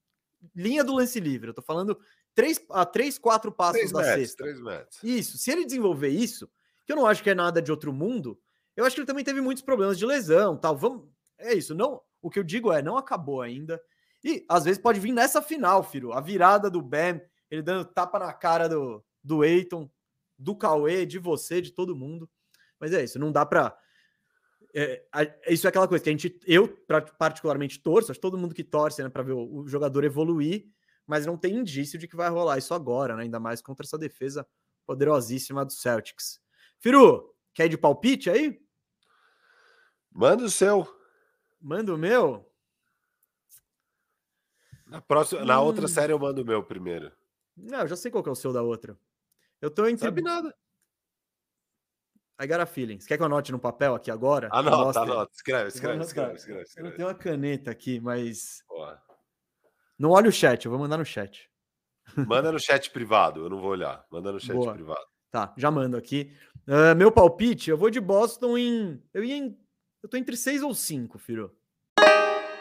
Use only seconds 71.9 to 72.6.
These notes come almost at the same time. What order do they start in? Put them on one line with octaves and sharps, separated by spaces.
G#4 D#5 G4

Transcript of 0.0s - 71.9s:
linha do lance livre, eu tô falando três, a três, quatro passos três da metros, cesta. Três metros. Isso, se ele desenvolver isso, que eu não acho que é nada de outro mundo, eu acho que ele também teve muitos problemas de lesão, tal. Vamos, é isso, não, o que eu digo é, não acabou ainda. E às vezes pode vir nessa final, filho, a virada do Bam, ele dando tapa na cara do do Eiton, do Cauê, de você, de todo mundo. Mas é isso, não dá para é, isso é aquela coisa que a gente, eu particularmente torço, acho todo mundo que torce né, para ver o, o, jogador evoluir, mas não tem indício de que vai rolar isso agora, né, ainda mais contra essa defesa poderosíssima do Celtics. Firu, quer ir de palpite aí? Manda o seu. Manda o meu? Na, próxima, hum. na outra hum. série eu mando o meu primeiro. Não, eu já sei qual é o seu da outra. Eu tô entre. Sabe nada. I got a feeling. Você quer que eu anote no papel aqui agora? Anota, anota. Escreve, escreve, escreve, escreve, escreve. Eu tenho uma caneta aqui, mas. Porra. Não olha o chat, eu vou mandar no chat. Manda no chat privado, eu não vou olhar. Manda no chat Boa. privado. Tá, já mando aqui. Uh, meu palpite, eu vou de Boston em. Eu ia em. Eu tô entre 6 ou 5, filho.